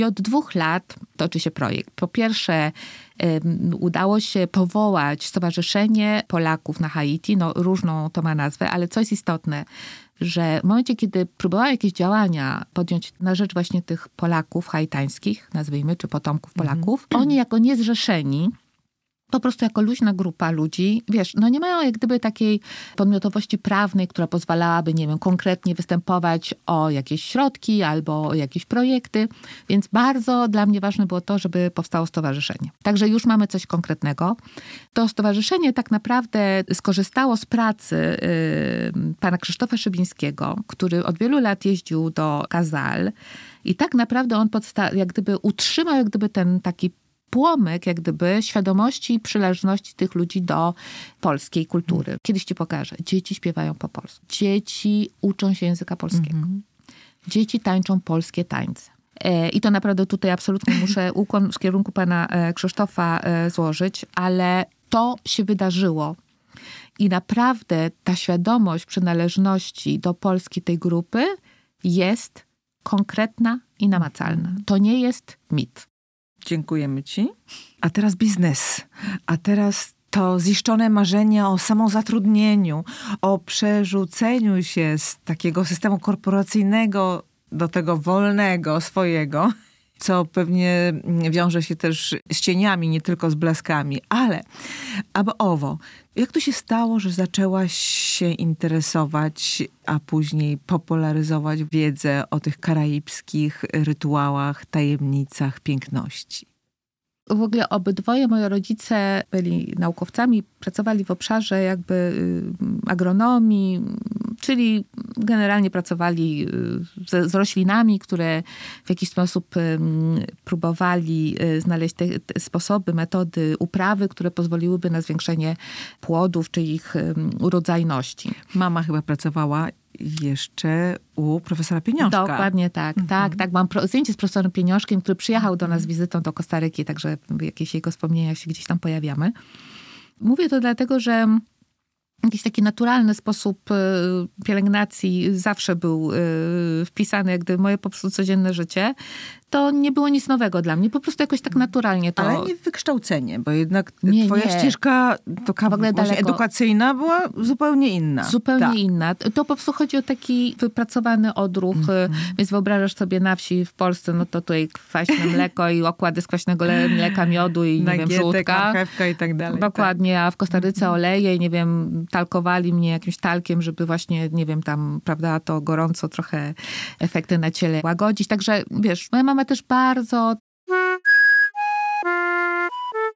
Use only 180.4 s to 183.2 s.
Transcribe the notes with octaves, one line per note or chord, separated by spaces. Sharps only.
F#4
G#6
G#5
F4
B5
A4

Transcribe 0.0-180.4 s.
od dwóch lat toczy się projekt. Po pierwsze, udało się powołać Stowarzyszenie Polaków na Haiti, no różną to ma nazwę, ale co jest istotne, że w momencie, kiedy próbowała jakieś działania podjąć na rzecz właśnie tych Polaków haitańskich, nazwijmy, czy potomków Polaków, mhm. oni jako niezrzeszeni po prostu jako luźna grupa ludzi, wiesz, no nie mają jak gdyby takiej podmiotowości prawnej, która pozwalałaby, nie wiem, konkretnie występować o jakieś środki albo o jakieś projekty, więc bardzo dla mnie ważne było to, żeby powstało stowarzyszenie. Także już mamy coś konkretnego. To stowarzyszenie tak naprawdę skorzystało z pracy yy, pana Krzysztofa Szybińskiego, który od wielu lat jeździł do Kazal i tak naprawdę on podsta- jak gdyby utrzymał jak gdyby ten taki płomyk jak gdyby świadomości i przynależności tych ludzi do polskiej kultury. Kiedyś ci pokażę. Dzieci śpiewają po polsku. Dzieci uczą się języka polskiego. Mhm. Dzieci tańczą polskie tańce. E, I to naprawdę tutaj absolutnie muszę ukłon w kierunku pana e, Krzysztofa e, złożyć, ale to się wydarzyło. I naprawdę ta świadomość przynależności do Polski tej grupy jest konkretna i namacalna. To nie jest mit. Dziękujemy Ci. A teraz biznes. A teraz to ziszczone marzenie o samozatrudnieniu, o przerzuceniu się z takiego systemu korporacyjnego do tego wolnego swojego, co pewnie wiąże się też z cieniami, nie tylko z blaskami. Ale, aby owo, jak to się stało, że zaczęłaś się interesować, a później popularyzować wiedzę o tych karaibskich rytuałach, tajemnicach piękności? W ogóle obydwoje moi rodzice byli naukowcami, pracowali w obszarze jakby y, agronomii, czyli generalnie pracowali y, z, z roślinami, które w jakiś sposób próbowali y, znaleźć te, te sposoby, metody uprawy, które pozwoliłyby na zwiększenie płodów czy ich urodzajności. Mama chyba pracowała jeszcze u profesora Pieniążka. Dokładnie tak, mhm. tak, tak. Mam zdjęcie z profesorem Pieniążkiem, który przyjechał do nas wizytą do Kostaryki, także jakieś jego wspomnienia się gdzieś tam pojawiamy. Mówię to dlatego, że jakiś taki naturalny sposób y, pielęgnacji zawsze był y, wpisany jak gdyby moje po prostu codzienne życie to nie było nic nowego dla mnie. Po prostu jakoś tak naturalnie to... Ale nie wykształcenie, bo jednak nie, twoja nie. ścieżka to w ogóle edukacyjna była zupełnie inna. Zupełnie tak. inna. To po prostu chodzi o taki wypracowany odruch. Mm -hmm. Więc wyobrażasz sobie na wsi w Polsce, no to tutaj kwaśne mleko i okłady z kwaśnego mleka, miodu i nie wiem, żółtka. i tak dalej. Dokładnie, tak. a w Kostaryce oleje i nie wiem, talkowali mnie jakimś talkiem, żeby właśnie, nie wiem, tam, prawda, to gorąco trochę efekty na ciele łagodzić. Także, wiesz, moja mama też bardzo